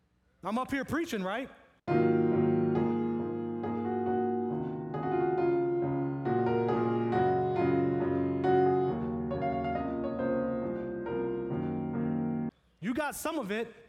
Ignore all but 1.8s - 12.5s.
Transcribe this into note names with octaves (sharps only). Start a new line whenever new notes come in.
G#2 D#3 F#3 A#3 F4
G#2 D#3 F#3 A#3
G#2 F3 A#3 G#4
G#2 F3 A#3
G#2 F3 A#3 G#4
F#4
G#2 F3 A#3 F#4
C#2 C3 D#3
C#2 C3 D#3 G#4
F#4
F4
F#4
C#2 C#3 F3 F4
C#2 C#3 F3
A#2 F3 G#3 F#4
A#4
A#2 F3 G#3 G#4
F#2 C#3 G#3 F#4
F#2 C#3 G#3 F4
F#2 C#3 G#3
F#2 C#3 G#3 F#4
G#4
D#2 C#3 F#3 A#3
D#2 C#3 F#3 A#3 C#5
F5
F5
F5
C#2 C3 F3 A#3 D#5
C#5
C#2 C3 F3 A#3 C5
C2 C3 F3
C2 C3 F3 A#4
F#2 D#3 A#3
F#2 D#3 A#3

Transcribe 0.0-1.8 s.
I'm up here preaching, right?